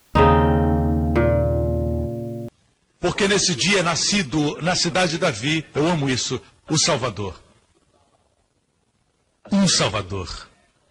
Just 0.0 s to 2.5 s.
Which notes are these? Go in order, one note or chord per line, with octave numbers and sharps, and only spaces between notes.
D#2 C#3 C4 D#4
A#2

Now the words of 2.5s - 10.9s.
Porque nesse dia é nascido na cidade de Davi, eu amo isso, o Salvador. Um Salvador.